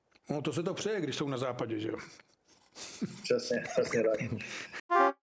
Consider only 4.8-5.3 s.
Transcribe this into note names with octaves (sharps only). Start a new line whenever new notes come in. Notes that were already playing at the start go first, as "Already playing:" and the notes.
C#4 F4 G4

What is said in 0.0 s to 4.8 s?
No to se to přeje, když jsou na západě, že jo? Přesně, přesně tak.